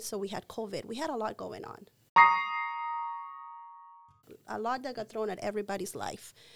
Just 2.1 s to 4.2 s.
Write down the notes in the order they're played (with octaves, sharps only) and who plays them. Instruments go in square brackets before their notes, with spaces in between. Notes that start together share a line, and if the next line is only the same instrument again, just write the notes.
[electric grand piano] A#5 C#6 D#6 A#6 C7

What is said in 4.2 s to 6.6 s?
a lot that got thrown at everybody's life,